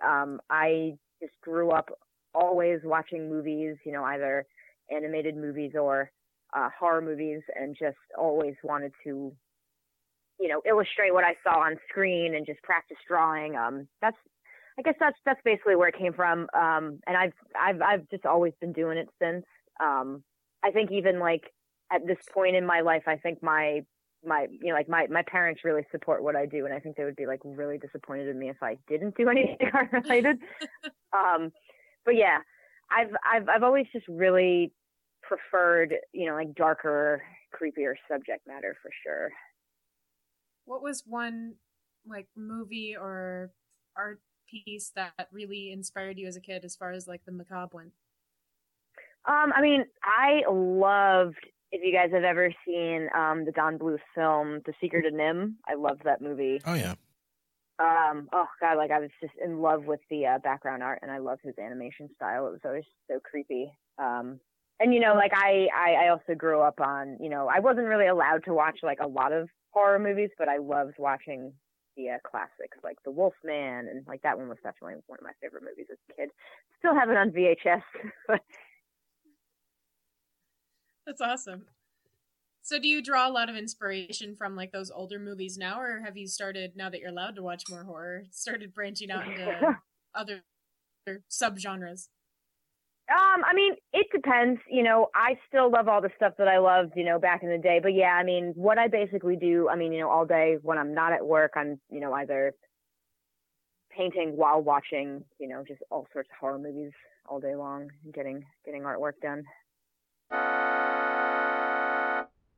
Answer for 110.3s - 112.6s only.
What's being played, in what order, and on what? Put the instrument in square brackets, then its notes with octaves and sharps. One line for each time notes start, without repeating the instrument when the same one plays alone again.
[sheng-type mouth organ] B3 C#4 F4 A4 D#5 F#5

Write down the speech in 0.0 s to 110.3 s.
Um, I just grew up always watching movies, you know, either animated movies or uh, horror movies, and just always wanted to, you know, illustrate what I saw on screen and just practice drawing. Um, that's I guess that's that's basically where it came from. Um, and I've I've I've just always been doing it since. Um, I think even like at this point in my life, I think my my you know like my my parents really support what I do, and I think they would be like really disappointed in me if I didn't do anything art related. um, but yeah, I've I've I've always just really preferred you know like darker, creepier subject matter for sure. What was one like movie or art piece that really inspired you as a kid as far as like the macabre went? Um, I mean, I loved. If you guys have ever seen um, the Don Bluth film, The Secret of NIMH, I loved that movie. Oh, yeah. um oh god like i was just in love with the uh, background art and i love his animation style it was always so creepy um and you know like I, I i also grew up on you know i wasn't really allowed to watch like a lot of horror movies but i loved watching the uh, classics like the wolfman and like that one was definitely one of my favorite movies as a kid still have it on vhs but That's awesome. So do you draw a lot of inspiration from like those older movies now or have you started now that you're allowed to watch more horror, started branching out into other subgenres? Um, I mean, it depends. You know, I still love all the stuff that I loved, you know, back in the day. But yeah, I mean, what I basically do, I mean, you know, all day when I'm not at work, I'm, you know, either painting while watching, you know, just all sorts of horror movies all day long, getting getting artwork done.